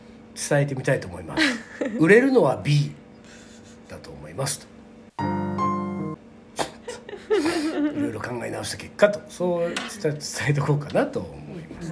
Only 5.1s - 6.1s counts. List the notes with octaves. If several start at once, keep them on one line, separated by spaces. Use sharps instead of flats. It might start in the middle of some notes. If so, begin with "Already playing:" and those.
G2 D3 F3 A#5
G2 D3 F3 C6
D#3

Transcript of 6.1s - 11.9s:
といろいろ考え直した結果とそう伝えとこうかなと思います。